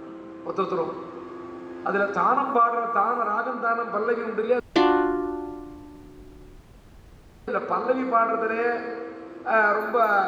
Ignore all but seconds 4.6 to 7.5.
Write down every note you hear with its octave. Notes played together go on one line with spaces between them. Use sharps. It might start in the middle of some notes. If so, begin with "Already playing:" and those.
D4 F4 F#4